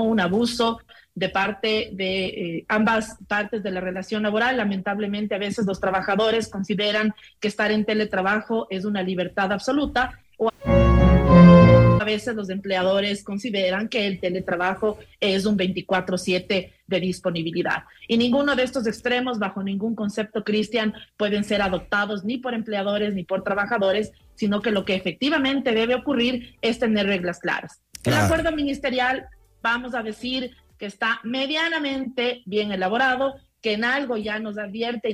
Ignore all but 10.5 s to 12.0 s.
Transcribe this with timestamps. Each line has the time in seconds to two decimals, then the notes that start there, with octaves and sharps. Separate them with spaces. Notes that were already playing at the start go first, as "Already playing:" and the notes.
10.65 C2 A#2 F3 C#5
10.97 C#2 C#3 F#3
11.27 F2 C3 F3 C5
11.59 A#1 A#2 F3